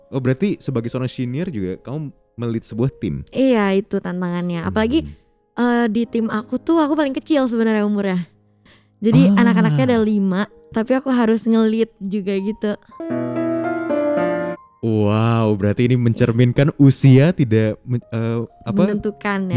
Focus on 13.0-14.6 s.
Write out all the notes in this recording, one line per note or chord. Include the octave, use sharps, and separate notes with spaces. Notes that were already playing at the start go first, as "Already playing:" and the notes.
Already playing: E4
B2
E4
F4
D4
F3